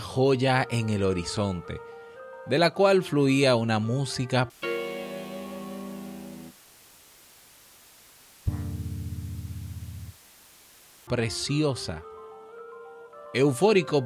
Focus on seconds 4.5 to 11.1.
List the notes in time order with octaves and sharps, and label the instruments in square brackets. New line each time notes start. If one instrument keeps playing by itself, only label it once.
[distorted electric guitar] E2 [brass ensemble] G3 [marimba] F4 A#4 [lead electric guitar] C#5
[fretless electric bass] E2 G2 A#2 D3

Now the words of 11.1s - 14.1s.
preciosa. Eufórico